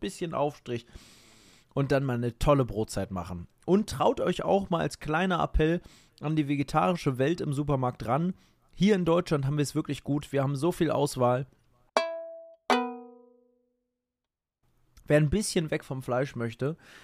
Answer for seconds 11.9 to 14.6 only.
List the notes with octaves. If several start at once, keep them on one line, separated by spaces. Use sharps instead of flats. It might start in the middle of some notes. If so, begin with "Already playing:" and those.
E4
B3 A#4 B4